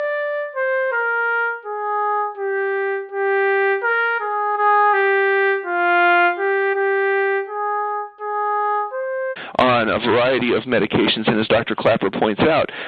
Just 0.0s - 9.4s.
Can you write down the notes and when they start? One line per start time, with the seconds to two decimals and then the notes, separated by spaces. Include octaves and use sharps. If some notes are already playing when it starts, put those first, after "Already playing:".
Already playing: D5
0.56 C5
0.92 A#4
1.65 G#4
2.37 G4
3.11 G4
3.83 A#4
4.20 G#4
4.57 G#4
4.93 G4
5.66 F4
6.38 G4
6.75 G4
7.48 G#4
8.21 G#4
8.94 C5